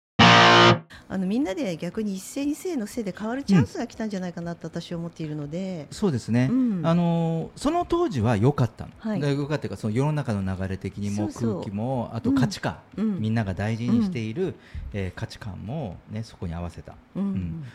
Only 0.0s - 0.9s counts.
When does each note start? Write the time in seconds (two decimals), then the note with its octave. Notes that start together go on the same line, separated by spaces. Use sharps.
0.21 A#2 F3